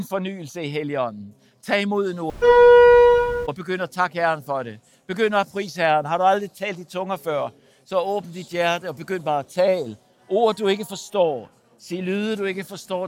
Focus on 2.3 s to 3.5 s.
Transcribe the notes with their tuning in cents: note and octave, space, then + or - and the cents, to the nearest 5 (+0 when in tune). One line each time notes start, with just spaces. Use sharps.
B4 -40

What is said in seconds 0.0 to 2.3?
fornyelse i Helligånden. Tag imod nu